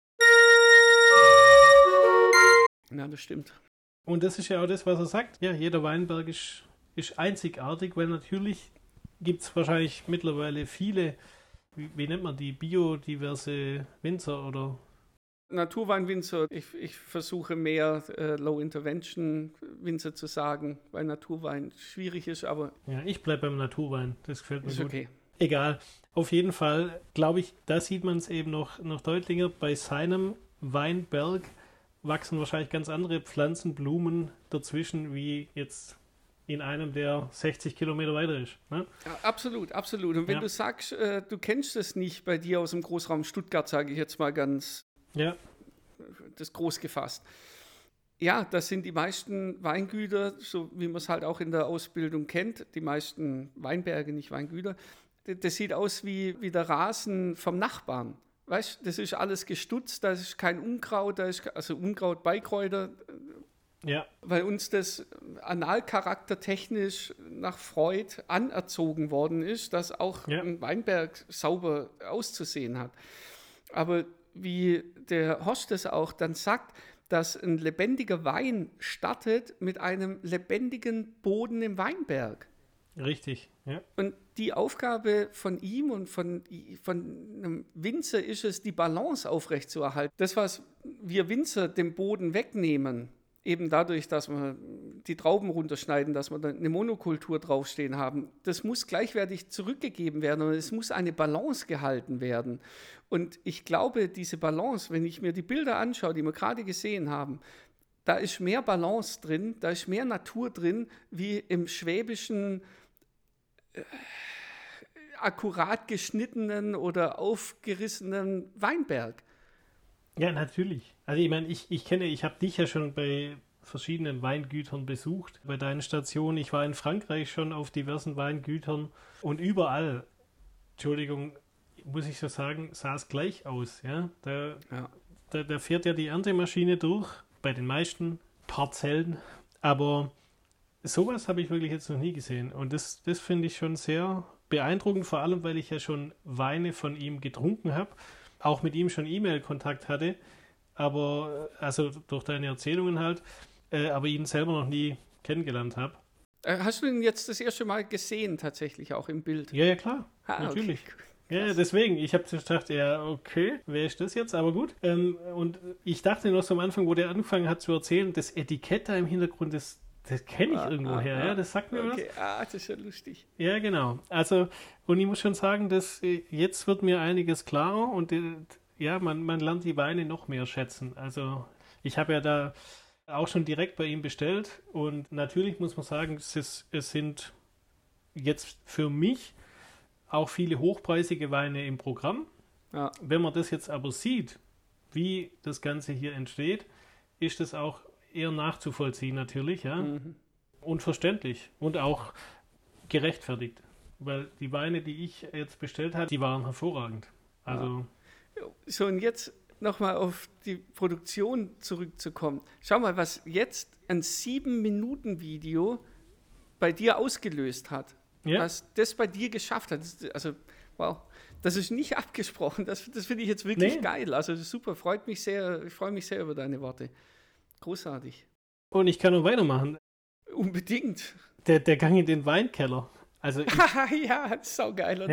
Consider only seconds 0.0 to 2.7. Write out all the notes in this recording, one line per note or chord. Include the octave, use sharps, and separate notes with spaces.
A#4 A#6
C#5 D6
F#4 C#6
A#4
A#4 C6 C7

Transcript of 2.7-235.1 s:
Ja, das stimmt. Und das ist ja auch das, was er sagt. Ja, jeder Weinberg ist, ist einzigartig, weil natürlich gibt es wahrscheinlich mittlerweile viele, wie, wie nennt man die, biodiverse Winzer oder. Naturweinwinzer, ich, ich versuche mehr äh, Low-Intervention-Winzer zu sagen, weil Naturwein schwierig ist, aber Ja, ich bleibe beim Naturwein. Das gefällt mir ist gut. okay. Egal. Auf jeden Fall, glaube ich, da sieht man es eben noch, noch deutlicher. Bei seinem Weinberg wachsen wahrscheinlich ganz andere Pflanzen, Blumen dazwischen, wie jetzt in einem, der 60 Kilometer weiter ist. Ne? Ja, absolut, absolut. Und wenn Ja. du sagst, äh, du kennst es nicht bei dir aus dem Großraum Stuttgart, sage ich jetzt mal ganz Ja, das groß gefasst. Ja, das sind die meisten Weingüter, so wie man es halt auch in der Ausbildung kennt, die meisten Weinberge, nicht Weingüter. Das, das sieht aus wie, wie der Rasen vom Nachbarn. Weißt das ist alles gestutzt, da ist kein Unkraut, da ist also Unkraut, Beikräuter, ja, weil uns das Analcharakter technisch nach Freud anerzogen worden ist, dass auch Ja. ein Weinberg sauber auszusehen hat. Aber wie der Horst es auch dann sagt, dass ein lebendiger Wein startet mit einem lebendigen Boden im Weinberg. richtig. Ja, Und die Aufgabe von ihm und von, von einem Winzer ist es, die Balance aufrechtzuerhalten. Das, was wir Winzer dem Boden wegnehmen, eben dadurch, dass wir die Trauben runterschneiden, dass wir eine Monokultur draufstehen haben, das muss gleichwertig zurückgegeben werden und es muss eine Balance gehalten werden. Und ich glaube, diese Balance, wenn ich mir die Bilder anschaue, die wir gerade gesehen haben, da ist mehr Balance drin, da ist mehr Natur drin, wie im schwäbischen akkurat geschnittenen oder aufgerissenen Weinberg. ja natürlich. Also ich meine, ich, ich kenne, ich habe dich ja schon bei verschiedenen Weingütern besucht, bei deinen Stationen. Ich war in Frankreich schon auf diversen Weingütern und überall, Entschuldigung, muss ich so sagen, sah es gleich aus. Ja, da, Ja. da, da fährt ja die Erntemaschine durch, bei den meisten Parzellen, aber sowas habe ich wirklich jetzt noch nie gesehen und das, das finde ich schon sehr beeindruckend, vor allem weil ich ja schon Weine von ihm getrunken habe, auch mit ihm schon E-Mail-Kontakt hatte, aber äh, also durch deine Erzählungen halt, äh, aber ihn selber noch nie kennengelernt habe. Äh, Hast du ihn jetzt das erste Mal gesehen, tatsächlich auch im Bild? Ja, ja, klar, Ah, natürlich. okay. Ja, deswegen. Ich habe gedacht, ja, okay, wer ist das jetzt? Aber gut. Ähm, und ich dachte noch so am Anfang, wo der angefangen hat zu erzählen, das Etikett da im Hintergrund, das, das kenne ich Ah, irgendwo ah, her. ah. Ja, das sagt mir was. Okay, ah, das ist ja lustig. Ja, genau. Also, und ich muss schon sagen, dass äh, jetzt wird mir einiges klarer und ja, man, man lernt die Weine noch mehr schätzen. Also, ich habe ja da auch schon direkt bei ihm bestellt und natürlich muss man sagen, es, ist, es sind jetzt für mich auch viele hochpreisige Weine im Programm. Ja, Wenn man das jetzt aber sieht, wie das Ganze hier entsteht, ist das auch eher nachzuvollziehen natürlich, ja. mhm. Und verständlich und auch gerechtfertigt. Weil die Weine, die ich jetzt bestellt habe, die waren hervorragend. Also, So, und jetzt nochmal auf die Produktion zurückzukommen. Schau mal, was jetzt ein sieben Minuten Video bei dir ausgelöst hat. ja, Was das bei dir geschafft hat. Also, wow, das ist nicht abgesprochen. Das, das finde ich jetzt wirklich Nee. geil. Also, super. Freut mich sehr. Ich freue mich sehr über deine Worte. Großartig. und ich kann noch weitermachen. Unbedingt. Der, der Gang in den Weinkeller. Also, ich, ja, saugeil, oder?